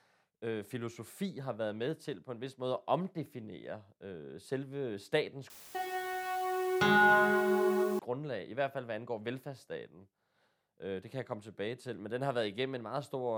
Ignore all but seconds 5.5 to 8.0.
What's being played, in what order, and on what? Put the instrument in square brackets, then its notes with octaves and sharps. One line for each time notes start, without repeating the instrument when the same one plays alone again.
[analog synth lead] F#4
[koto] G#3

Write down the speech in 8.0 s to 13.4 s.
grundlag, i hvert fald hvad angår velfærdsstaten. Øh, det kan jeg komme tilbage til, men den har været igennem en meget stor